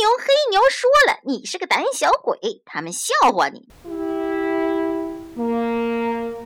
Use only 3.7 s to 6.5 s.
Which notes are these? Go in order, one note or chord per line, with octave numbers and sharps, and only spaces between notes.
E4 G4
A#3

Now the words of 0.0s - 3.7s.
黑牛说了，你是个胆小鬼，他们笑话你。